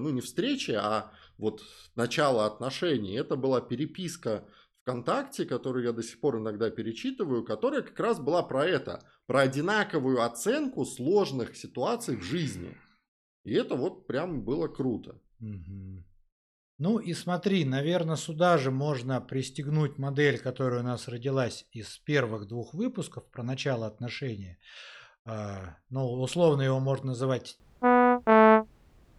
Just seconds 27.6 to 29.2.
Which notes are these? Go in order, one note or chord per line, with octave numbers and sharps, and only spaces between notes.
B3
A3